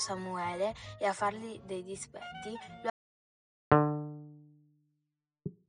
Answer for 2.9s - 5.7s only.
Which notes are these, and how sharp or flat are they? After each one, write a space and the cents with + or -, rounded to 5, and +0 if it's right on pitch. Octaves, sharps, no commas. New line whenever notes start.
D3 +25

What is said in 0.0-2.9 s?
Samuele e a fargli dei dispetti, lo